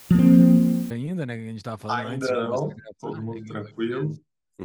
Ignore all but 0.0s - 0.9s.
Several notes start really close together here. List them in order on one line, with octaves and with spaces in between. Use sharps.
F3 A#3 C4